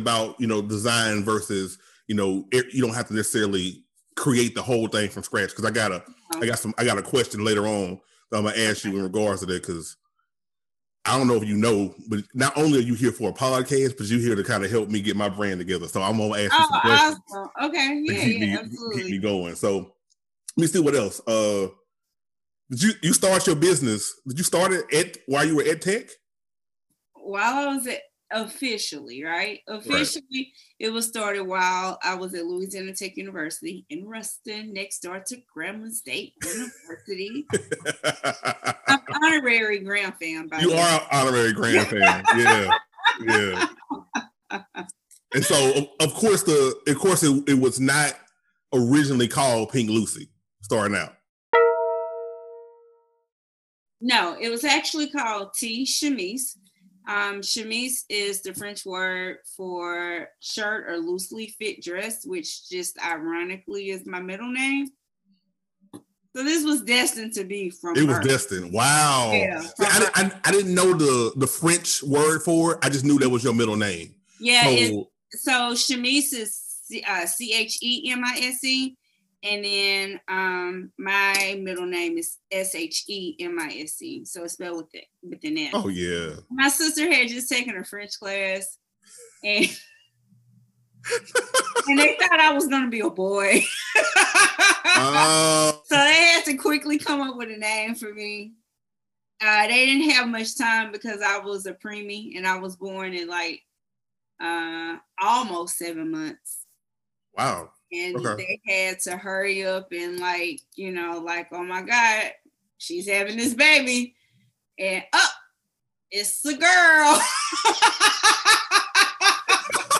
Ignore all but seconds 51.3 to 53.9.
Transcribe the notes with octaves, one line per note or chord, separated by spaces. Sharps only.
A#4 E5